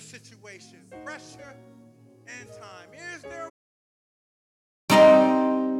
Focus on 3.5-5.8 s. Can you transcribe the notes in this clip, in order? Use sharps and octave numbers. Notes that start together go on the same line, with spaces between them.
G3 C4 D#4 D#5 G5 C6